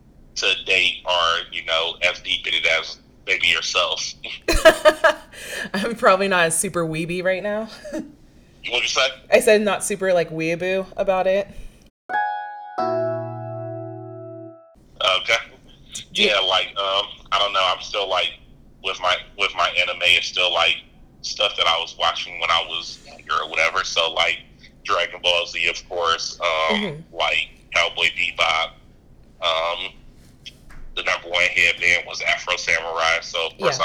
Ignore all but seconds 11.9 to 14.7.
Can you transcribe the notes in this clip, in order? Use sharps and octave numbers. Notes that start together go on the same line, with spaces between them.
F#5 G#5
A#2 E4 F#4 E5